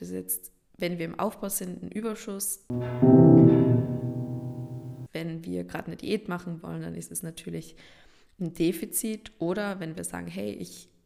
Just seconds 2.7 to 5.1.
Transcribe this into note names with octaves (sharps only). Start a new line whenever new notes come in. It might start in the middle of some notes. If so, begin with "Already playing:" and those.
Already playing: B2
C3
E3
D3
B2
B2